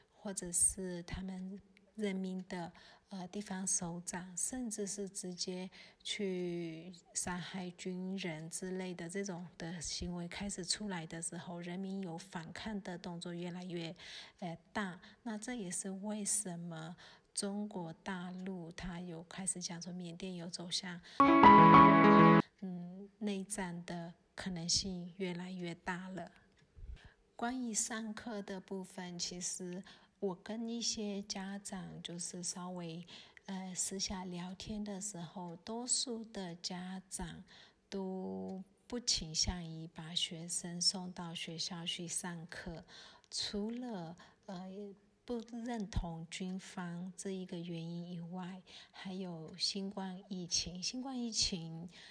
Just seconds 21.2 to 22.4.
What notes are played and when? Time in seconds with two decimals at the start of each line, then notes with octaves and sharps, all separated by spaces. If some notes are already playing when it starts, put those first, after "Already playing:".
Already playing: C#4 C#6
21.28 E4
21.43 G#3 B5
21.58 E3
21.73 C#4 C#6
21.88 E4
22.04 G#3
22.19 E3